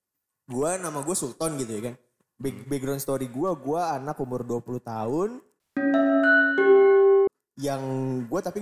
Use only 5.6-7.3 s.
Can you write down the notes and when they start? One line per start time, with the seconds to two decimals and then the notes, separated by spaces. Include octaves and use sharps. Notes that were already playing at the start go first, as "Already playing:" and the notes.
5.77 C#4
5.94 E5
6.24 F#6
6.58 G4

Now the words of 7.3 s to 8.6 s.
yang gue tapi